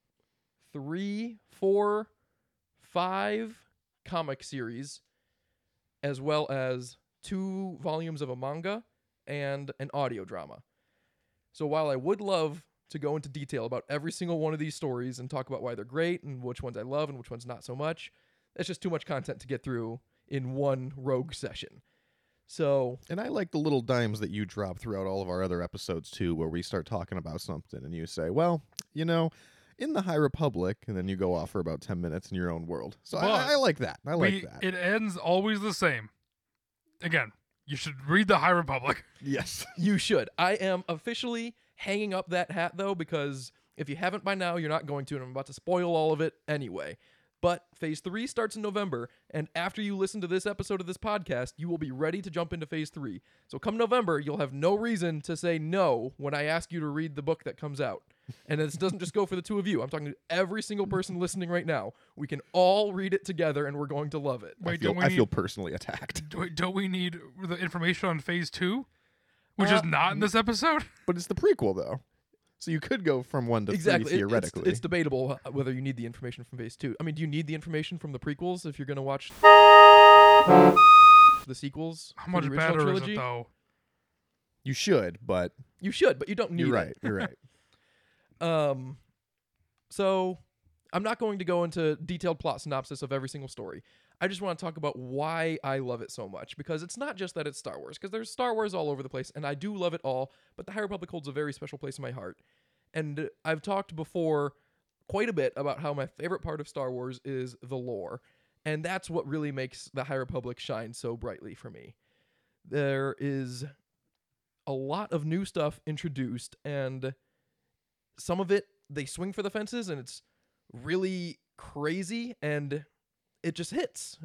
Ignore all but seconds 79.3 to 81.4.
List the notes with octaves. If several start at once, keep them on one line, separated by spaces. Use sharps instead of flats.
G#4 D#5 A#5
D3 F3 F#3
D#6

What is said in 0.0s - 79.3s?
3, 4, 5 comic series as well as two volumes of a manga and an audio drama. So while I would love to go into detail about every single one of these stories and talk about why they're great and which ones I love and which ones not so much, it's just too much content to get through in one rogue session. So And I like the little dimes that you drop throughout all of our other episodes too, where we start talking about something and you say, well, you know, in the High Republic, and then you go off for about 10 minutes in your own world. So I, I like that. I like we, that. It ends always the same. Again, you should read the High Republic. yes. you should. I am officially hanging up that hat though because if you haven't by now, you're not going to, and I'm about to spoil all of it anyway. But phase three starts in November, and after you listen to this episode of this podcast, you will be ready to jump into phase three. So come November, you'll have no reason to say no when I ask you to read the book that comes out. And this doesn't just go for the two of you. I'm talking to every single person listening right now. We can all read it together, and we're going to love it. I Wait, feel, don't we I need, feel personally attacked. wait, don't we need the information on Phase Two, which Uh, is not in this episode? But it's the prequel, though. So you could go from one to exactly. three It- it's- theoretically. It's, debatable whether you need the information from phase two. I mean, do you need the information from the prequels if you're going to watch